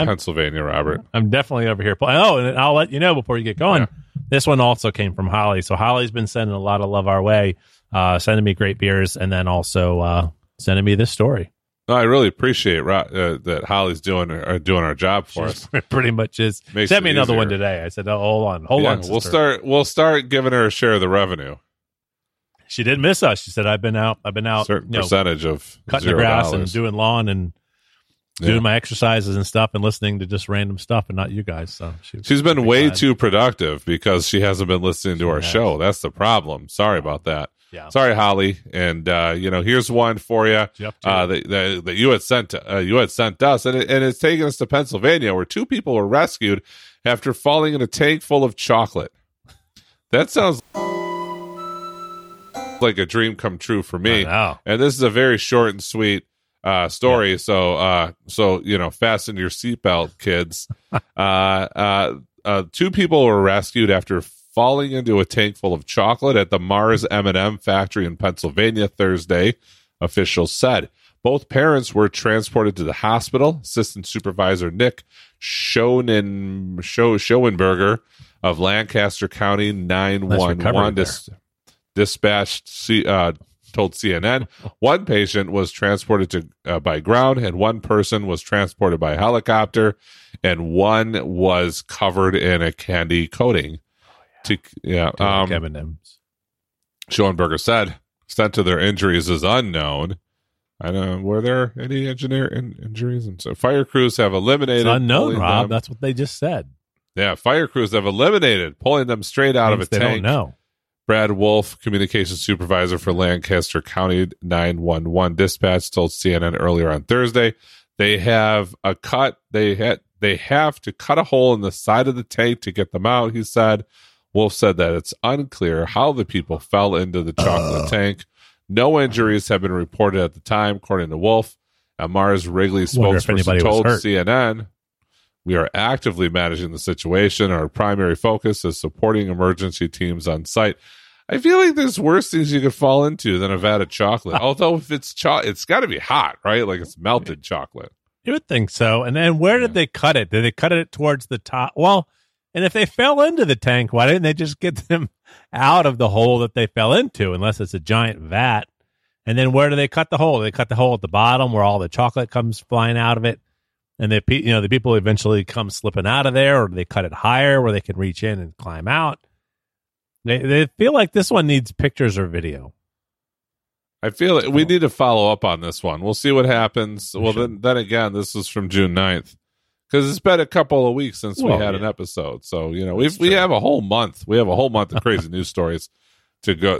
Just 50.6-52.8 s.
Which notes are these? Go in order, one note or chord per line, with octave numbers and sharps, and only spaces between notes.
F3 G3 D#4 B5
E6
C4 B4 F5 G5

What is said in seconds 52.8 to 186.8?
like a dream come true for me. And this is a very short and sweet uh, story. So, uh, so you know, fasten your seatbelt, kids. uh, uh, uh, two people were rescued after falling into a tank full of chocolate at the Mars M&M factory in Pennsylvania Thursday. Officials said both parents were transported to the hospital. Assistant Supervisor Nick Schoenen, Scho, Schoenberger of Lancaster County 911 recovery dis- dispatched uh, told CNN one patient was transported to uh, by ground and one person was transported by helicopter and one was covered in a candy coating. To yeah, um, M&Ms. Schoenberger said extent to their injuries is unknown. I don't know. Were there any engineer in, injuries? And so fire crews have eliminated. It's unknown, Rob. them- That's what they just said. yeah, fire crews have eliminated pulling them straight out of a they tank. don't know. Brad Wolf, communications supervisor for Lancaster County 911 dispatch, told CNN earlier on Thursday they have a cut. They had they have to cut a hole in the side of the tank to get them out. He said. Wolf said that it's unclear how the people fell into the chocolate uh. tank. No injuries have been reported at the time, according to Wolf. A Mars Wrigley Wonder if spokesperson told. CNN, "We are actively managing the situation. Our primary focus is supporting emergency teams on site." I feel like there's worse things you could fall into than a vat of chocolate. Although if it's cho- it's got to be hot, right? Like it's melted chocolate. You would think so. And then where did they cut it? Did they cut it towards the top? Well, and if they fell into the tank, why didn't they just get them out of the hole that they fell into, unless it's a giant vat? And then where do they cut the hole? They cut the hole at the bottom where all the chocolate comes flying out of it, and the you know the people eventually come slipping out of there, or they cut it higher where they can reach in and climb out? They they feel like this one needs pictures or video. I feel it, we need to follow up on this one. We'll see what happens. We well, should. then, then again, this is from June 9th because it's been a couple of weeks since Well, we had an episode. So you know, we we have a whole month. We have a whole month of crazy news stories to go